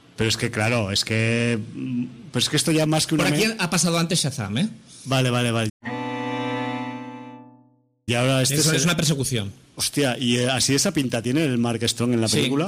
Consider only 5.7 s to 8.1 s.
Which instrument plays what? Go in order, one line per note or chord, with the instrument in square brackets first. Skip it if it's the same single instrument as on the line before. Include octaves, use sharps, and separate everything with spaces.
[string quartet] B2 B3 C4 D4 A5